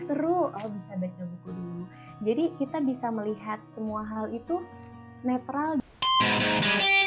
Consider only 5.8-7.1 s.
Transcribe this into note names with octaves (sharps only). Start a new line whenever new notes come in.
C6
G#2 B2
D#2 G#2
G3 G#3
G4